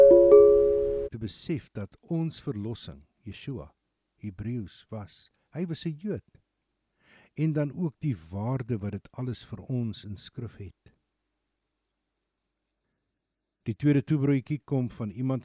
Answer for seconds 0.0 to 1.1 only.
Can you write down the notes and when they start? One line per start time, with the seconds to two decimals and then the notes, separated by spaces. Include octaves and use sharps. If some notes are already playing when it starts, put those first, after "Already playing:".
Already playing: G#4 C#5
0.11 F4
0.32 G#4